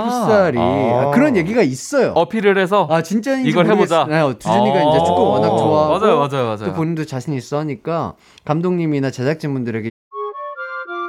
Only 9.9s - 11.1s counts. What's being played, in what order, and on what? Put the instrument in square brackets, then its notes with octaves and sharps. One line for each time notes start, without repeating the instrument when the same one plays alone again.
[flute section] G#4 C#6
D5 C#6
C5 D6 F6
F4 D6 F6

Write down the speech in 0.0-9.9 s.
풋살이. 아. 아, 그런 얘기가 있어요. 어필을 해서 아, 진짜인지 이걸 해보자. 네, 두준이가 아. 이제 축구 워낙 좋아하고. 맞아요, 맞아요, 맞아요. 또 본인도 자신 있어 하니까 감독님이나 제작진분들에게